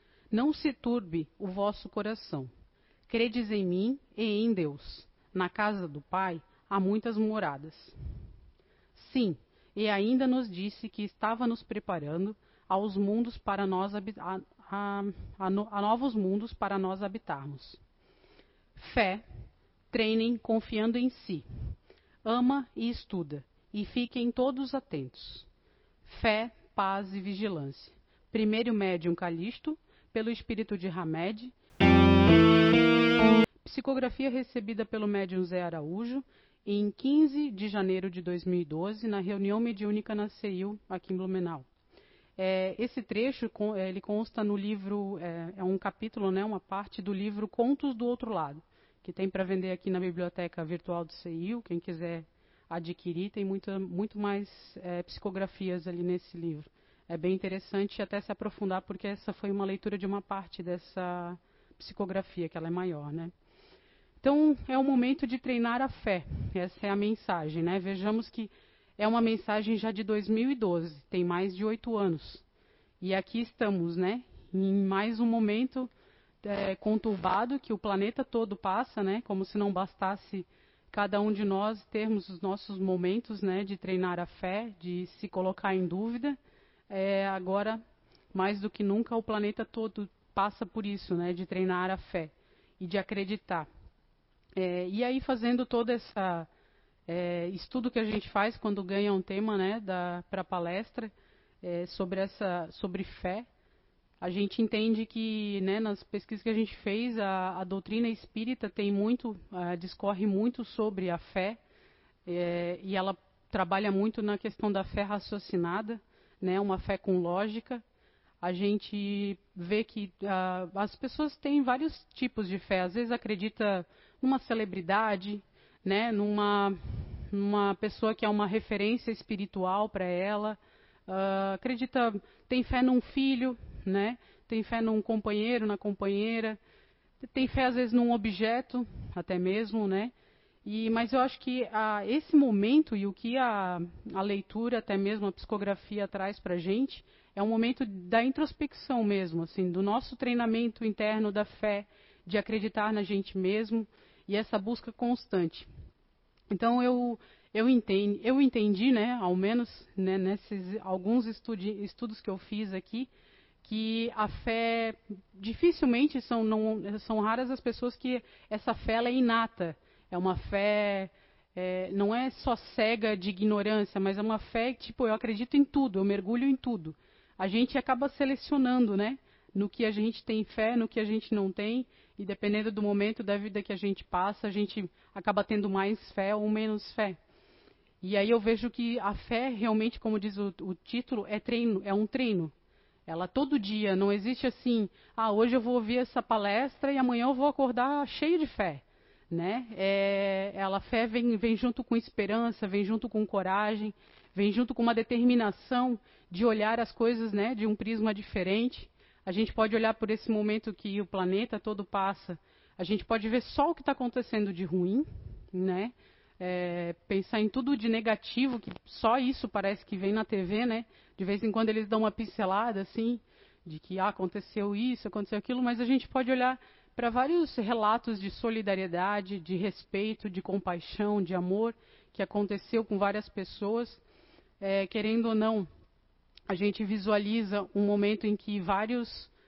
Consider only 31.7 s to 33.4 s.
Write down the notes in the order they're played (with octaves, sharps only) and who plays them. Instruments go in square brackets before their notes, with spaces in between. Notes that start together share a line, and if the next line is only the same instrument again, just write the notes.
[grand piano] F2 [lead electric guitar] G3
[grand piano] E3 [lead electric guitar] A3
[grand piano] E3 [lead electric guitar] A#3
[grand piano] A3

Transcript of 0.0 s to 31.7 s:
Não se turbe o vosso coração. Credes em mim e em Deus. Na casa do Pai há muitas moradas. Sim, e ainda nos disse que estava nos preparando aos mundos para nós a, a, a, a novos mundos para nós habitarmos. Fé, treinem confiando em si. Ama e estuda, e fiquem todos atentos. Fé, paz e vigilância. Primeiro médium Calixto, pelo espírito de Hamed,